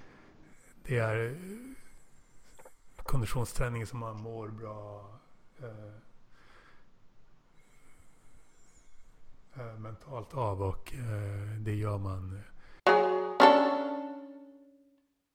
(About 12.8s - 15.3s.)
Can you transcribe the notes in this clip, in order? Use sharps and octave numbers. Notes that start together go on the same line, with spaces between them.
F#3 G#4
C#4 D4 A4